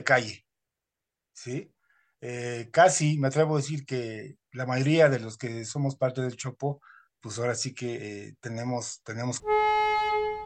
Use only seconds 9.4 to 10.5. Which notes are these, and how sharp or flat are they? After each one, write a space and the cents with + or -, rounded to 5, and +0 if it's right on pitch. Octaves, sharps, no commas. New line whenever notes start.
G#4 +40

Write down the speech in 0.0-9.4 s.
calle, ¿sí? Eh, casi me atrevo a decir que la mayoría de los que somos parte del Chopo, pues ahora sí que eh, tenemos, tenemos